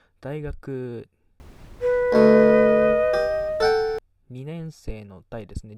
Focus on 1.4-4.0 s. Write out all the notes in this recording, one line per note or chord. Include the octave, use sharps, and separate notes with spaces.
B4
D2 A3 D#5
G4
A4 F#5 G5